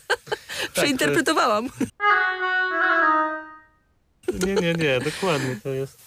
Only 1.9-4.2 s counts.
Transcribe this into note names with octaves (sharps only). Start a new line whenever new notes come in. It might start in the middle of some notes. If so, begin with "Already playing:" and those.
G#4
F#4
F#4
E4
F#4
E4
D#4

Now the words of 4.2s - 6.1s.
Nie, nie, nie, dokładnie to jest.